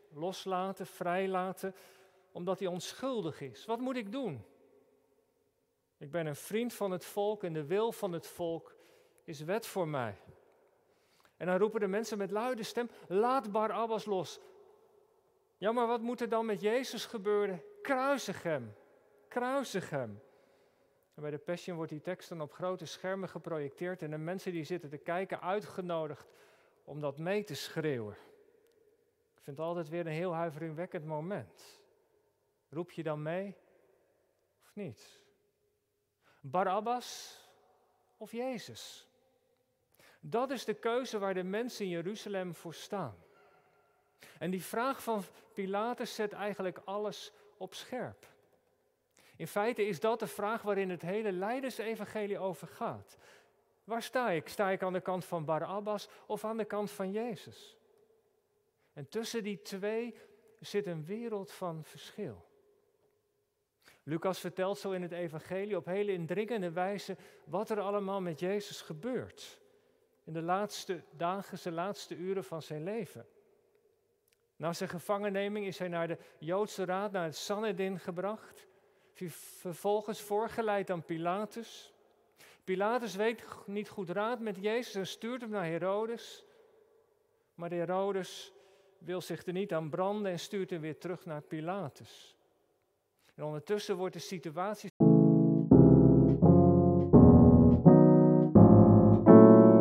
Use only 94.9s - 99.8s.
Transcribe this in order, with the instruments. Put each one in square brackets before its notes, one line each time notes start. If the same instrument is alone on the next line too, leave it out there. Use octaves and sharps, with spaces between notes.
[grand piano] C#3 E3 A3
C#2 C3 E3
F#2 C#3 F3
F#1 E2 B2
D#3 F#3 B3 D#4
A1 G#2 F3
A#2 F#3 A3 C#4 E4